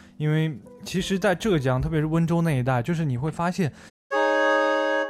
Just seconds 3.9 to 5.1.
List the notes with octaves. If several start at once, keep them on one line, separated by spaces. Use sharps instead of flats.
D#4 G#4 C#5